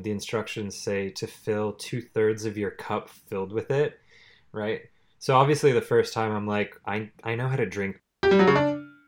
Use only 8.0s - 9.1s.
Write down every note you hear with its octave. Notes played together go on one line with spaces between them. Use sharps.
G4
G3
F#3
C#3
D4